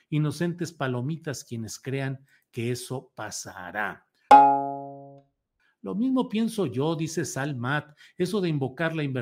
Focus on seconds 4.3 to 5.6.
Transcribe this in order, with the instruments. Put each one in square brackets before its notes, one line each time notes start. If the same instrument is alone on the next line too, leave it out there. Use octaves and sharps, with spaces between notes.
[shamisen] C#3 G#5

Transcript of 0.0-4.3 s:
Inocentes palomitas quienes crean que eso pasará.